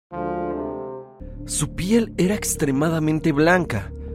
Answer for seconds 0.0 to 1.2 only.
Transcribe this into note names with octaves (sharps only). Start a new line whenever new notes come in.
D2 D3 F3 G#3
C3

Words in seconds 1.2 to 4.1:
Su piel era extremadamente blanca,